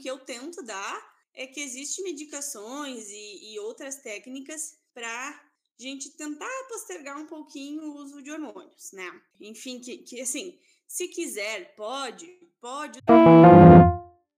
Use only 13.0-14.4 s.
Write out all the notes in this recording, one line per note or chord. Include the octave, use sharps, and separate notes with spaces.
A#3 E4
E3
F3 F4
G2
E2
F2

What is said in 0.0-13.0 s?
que eu tento dar é que existem medicações e, e outras técnicas para gente tentar postergar um pouquinho o uso de hormônios, né? Enfim, que, que assim, se quiser, pode, pode